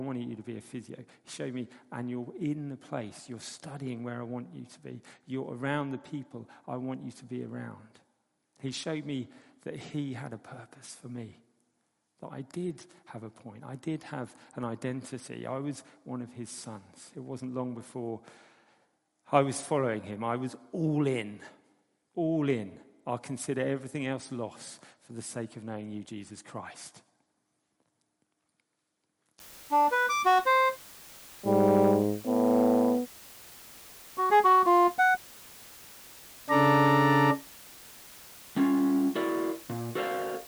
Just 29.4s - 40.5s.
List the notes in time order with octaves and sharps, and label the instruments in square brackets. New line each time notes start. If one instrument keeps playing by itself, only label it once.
[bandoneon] D4
B4
D6
F#4
C5
[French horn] G#2 [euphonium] G3
[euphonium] A2 [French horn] B3
[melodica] F#4
G#4
F#4
F4
F#5
[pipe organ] C#3 D4 A4 D5 A#5
[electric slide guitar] G3 C#4 F4
E4 F#4 A#4 D5
A#2
F#4 A4 A#4 C5 D5 F5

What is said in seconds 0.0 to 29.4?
wanted you to be a physio, He showed me, and you're in the place, you're studying where I want you to be, you're around the people I want you to be around. He showed me that He had a purpose for me. That I did have a point, I did have an identity. I was one of His sons. It wasn't long before I was following Him, I was all in, all in. I'll consider everything else loss for the sake of knowing you, Jesus Christ.